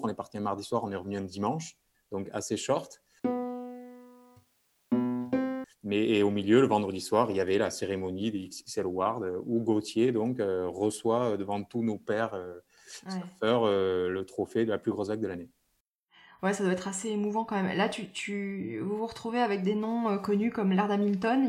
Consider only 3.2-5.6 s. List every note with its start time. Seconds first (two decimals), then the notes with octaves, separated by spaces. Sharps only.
3.24 B3
4.92 B2
5.33 C4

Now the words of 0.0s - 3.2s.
On est parti un mardi soir, on est revenu un dimanche. Donc, assez short.